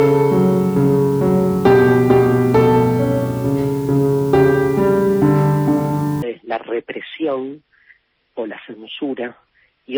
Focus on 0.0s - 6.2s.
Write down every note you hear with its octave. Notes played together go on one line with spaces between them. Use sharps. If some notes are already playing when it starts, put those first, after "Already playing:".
Already playing: C#3 A4
F#3
C#3
F#3
B2 G4
B2 G4
B2 A4
C#4
C#3
C#3
C#3 G4
G3
D3
D3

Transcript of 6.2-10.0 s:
es la represión o la censura y